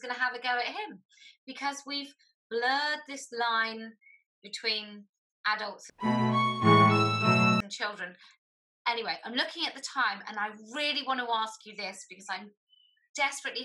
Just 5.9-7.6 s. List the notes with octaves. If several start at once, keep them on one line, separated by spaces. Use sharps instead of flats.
B2 A3 B5
C#6
A2 E3 G#3 C#6
E6
B2 F#3 A3 E6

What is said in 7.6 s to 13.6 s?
and children. Anyway, I'm looking at the time and I really want to ask you this because I'm desperately